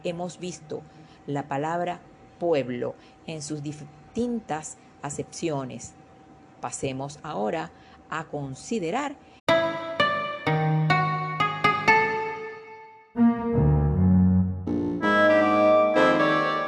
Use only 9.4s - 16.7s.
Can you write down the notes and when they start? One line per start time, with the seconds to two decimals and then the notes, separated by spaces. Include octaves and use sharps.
9.48 E4
10.00 D5
10.47 D#3
10.90 F#4
11.40 G#4
11.64 G#4
11.88 A4
13.16 A#3
13.54 D2
13.95 F#2
14.67 A#1 A4
15.02 G#2 A#3 D#4 E4
15.29 D4 G4 F#5
15.41 G#3 D#4 F#4 D6
15.95 F2 D#3 E4 C5
16.19 G4 A4 C#5 D5